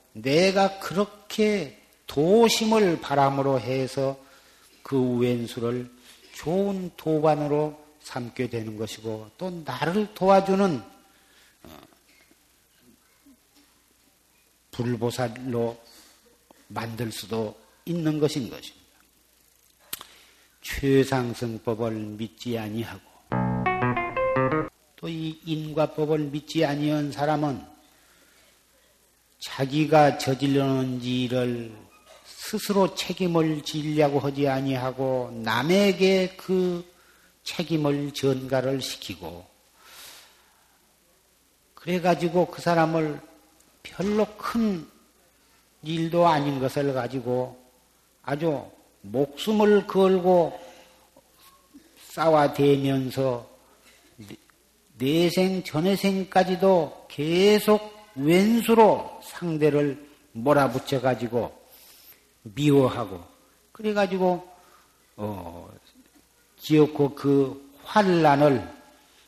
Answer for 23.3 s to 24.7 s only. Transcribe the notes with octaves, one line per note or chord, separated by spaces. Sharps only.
B1
F#4
B2
F4
C5
C3
D#3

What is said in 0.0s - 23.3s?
내가 그렇게 도심을 바람으로 해서 그 왼수를 좋은 도반으로 삼게 되는 것이고 또 나를 도와주는 불보살로 만들 수도 있는 것인 것입니다. 최상승법을 믿지 아니하고